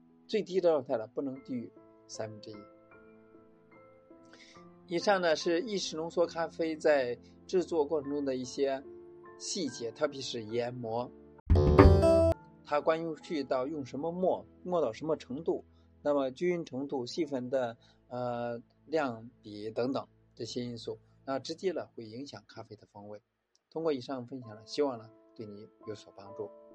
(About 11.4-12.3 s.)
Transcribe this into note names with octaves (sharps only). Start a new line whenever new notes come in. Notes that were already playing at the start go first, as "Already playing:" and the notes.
F2
D2
E2
G2 G3
F2
E4